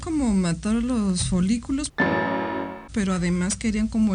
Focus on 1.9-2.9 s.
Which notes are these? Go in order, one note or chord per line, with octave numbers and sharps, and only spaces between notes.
A1 F#2 A6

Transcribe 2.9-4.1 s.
pero además querían como